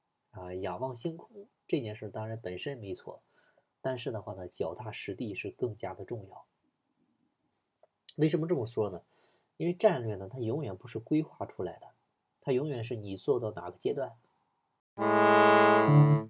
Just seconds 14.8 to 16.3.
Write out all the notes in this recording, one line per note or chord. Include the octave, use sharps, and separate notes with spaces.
A2 G#3
D3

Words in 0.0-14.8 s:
啊，仰望星空这件事当然本身没错，但是的话呢，脚踏实地是更加的重要。为什么这么说呢？因为战略呢，它永远不是规划出来的，它永远是你做到哪个阶段，